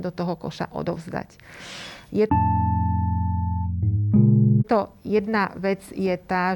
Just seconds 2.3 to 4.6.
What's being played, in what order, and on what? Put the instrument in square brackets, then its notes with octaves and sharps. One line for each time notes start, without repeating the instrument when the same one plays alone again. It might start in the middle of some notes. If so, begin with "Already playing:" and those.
[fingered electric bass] F2 A2 D4 [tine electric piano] A5
[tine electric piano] G#2
[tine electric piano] A#2 C#3 [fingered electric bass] G#3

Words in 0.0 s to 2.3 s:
do toho koša odovzdať. Je